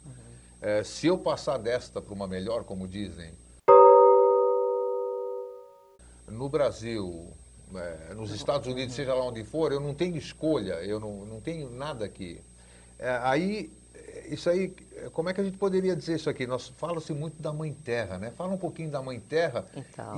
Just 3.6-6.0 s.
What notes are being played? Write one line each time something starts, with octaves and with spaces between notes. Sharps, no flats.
G4 B4 C#5 A#5 D#6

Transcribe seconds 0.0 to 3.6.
Uhum. É, se eu passar desta para uma melhor, como dizem,